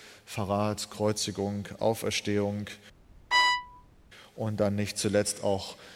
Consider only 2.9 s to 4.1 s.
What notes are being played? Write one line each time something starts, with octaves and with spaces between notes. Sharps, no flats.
B5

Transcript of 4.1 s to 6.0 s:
und dann nicht zuletzt auch